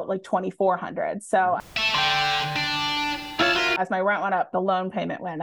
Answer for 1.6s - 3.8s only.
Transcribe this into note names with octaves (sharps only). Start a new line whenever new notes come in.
A4 E5
D3 G5 C6
D4
C#2 E4 F4 C#5 A5
F4 F#4 A#4 E5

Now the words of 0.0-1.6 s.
like 2400. So Mhm.